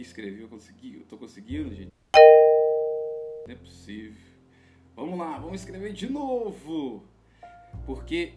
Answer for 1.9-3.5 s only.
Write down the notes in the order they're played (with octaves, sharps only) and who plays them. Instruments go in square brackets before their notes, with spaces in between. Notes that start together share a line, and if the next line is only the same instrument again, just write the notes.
[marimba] A#4 D#5 G5